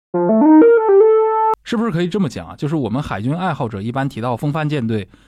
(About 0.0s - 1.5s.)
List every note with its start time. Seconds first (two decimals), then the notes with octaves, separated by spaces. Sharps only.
0.14 F3
0.29 A3
0.41 D4
0.45 D#4
0.62 A#4
0.77 A4
0.89 G4
1.00 A4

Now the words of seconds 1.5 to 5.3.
是不是可以这么讲啊？就是我们海军爱好者一般提到风帆舰队，